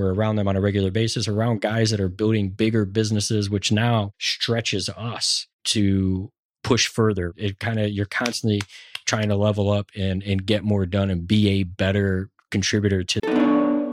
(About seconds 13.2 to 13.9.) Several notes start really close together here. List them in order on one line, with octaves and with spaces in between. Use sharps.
A4 D#4 B3 D4 C#5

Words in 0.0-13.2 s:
We're around them on a regular basis, around guys that are building bigger businesses, which now stretches us to push further. It kind of, you're constantly trying to level up and, and get more done and be a better contributor to